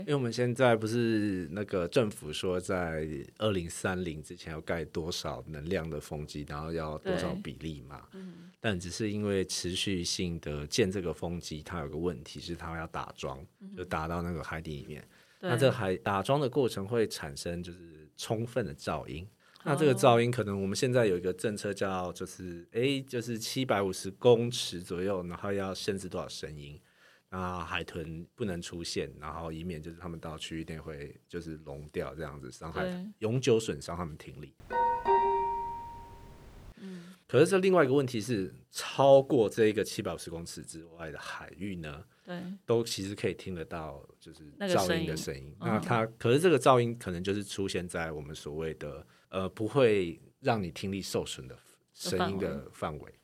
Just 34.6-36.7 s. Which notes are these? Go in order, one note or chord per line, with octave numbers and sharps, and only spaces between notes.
B4 A#5
G4 A#5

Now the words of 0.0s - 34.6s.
因为我们现在不是那个政府说在二零三零之前要盖多少能量的风机，然后要多少比例嘛？嗯。但只是因为持续性的建这个风机，它有个问题是它要打桩，就打到那个海底里面。那这海打桩的过程会产生就是充分的噪音，那这个噪音可能我们现在有一个政策叫就是哎就是七百五十公尺左右，然后要限制多少声音，那海豚不能出现，然后以免就是他们到区域内会就是聋掉这样子伤害永久损伤他们听力。